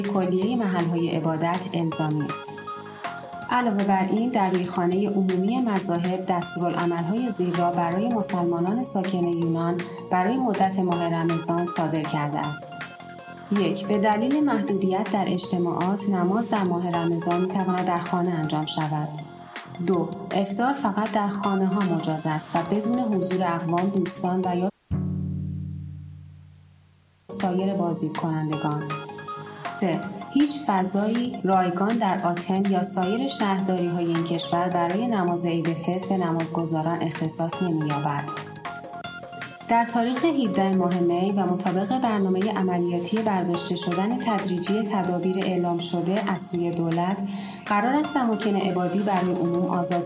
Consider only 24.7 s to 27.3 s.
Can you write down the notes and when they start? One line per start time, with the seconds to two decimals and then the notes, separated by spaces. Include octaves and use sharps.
24.91 F#2 D3 F#3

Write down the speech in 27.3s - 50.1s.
سایر بازدید کنندگان سه. هیچ فضایی رایگان در آتن یا سایر شهرداری های این کشور برای نماز عید فطر به نمازگزاران اختصاص نمییابد. در تاریخ 17 ماه می و مطابق برنامه عملیاتی برداشته شدن تدریجی تدابیر اعلام شده از سوی دولت قرار است اماکن عبادی برای عموم آزاد